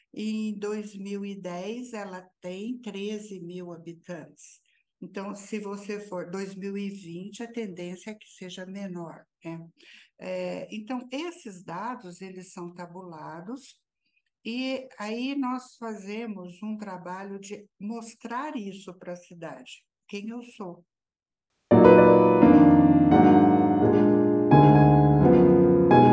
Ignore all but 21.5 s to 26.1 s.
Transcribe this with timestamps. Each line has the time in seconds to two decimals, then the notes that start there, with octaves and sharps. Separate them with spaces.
21.71 A#2 F#3 A#3 D#4 D5
21.84 B4
21.98 D5
22.42 F2 D#3 A#3 D4
23.11 G#2 F#3 A#3 D4 F#5
23.81 A#2 G#3 D4
24.51 D2 D3 G#3 D#4 G#5
24.75 G#5
25.21 F#2 F3 B3
25.91 B2 G#3 D#4 G#5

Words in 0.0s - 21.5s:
e em 2010 ela tem 13 mil habitantes. Então, se você for 2020, a tendência é que seja menor. Né? É, então, esses dados, eles são tabulados, e aí nós fazemos um trabalho de mostrar isso para a cidade, quem eu sou.